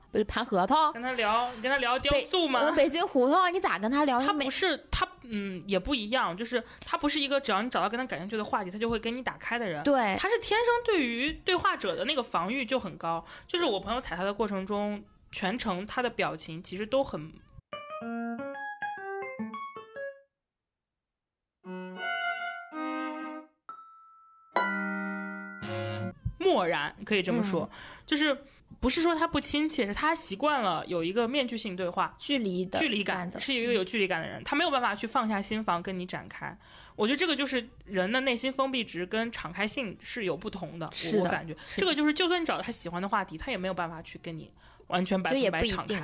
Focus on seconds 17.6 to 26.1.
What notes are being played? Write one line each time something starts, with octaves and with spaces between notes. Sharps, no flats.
D5
D#5
A#3
C#4
G#5
G#5
G4
C5
A3
C#6
A4
C#5
F#3
F5 F#5
C4 D#4
E6
G3 D#4 B5 F6 F#6 B6
G#2 F4 C#5